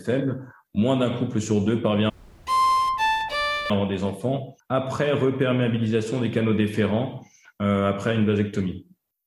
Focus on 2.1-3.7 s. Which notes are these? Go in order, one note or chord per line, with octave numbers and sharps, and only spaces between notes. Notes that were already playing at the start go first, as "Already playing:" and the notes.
C6
A5
D5